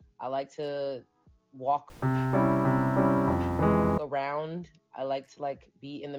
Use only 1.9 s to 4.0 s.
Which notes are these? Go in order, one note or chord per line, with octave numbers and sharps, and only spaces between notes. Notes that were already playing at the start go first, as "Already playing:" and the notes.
C3
G3 C#4 E4
C3
G3 C#4 E4
F2
E3 G#3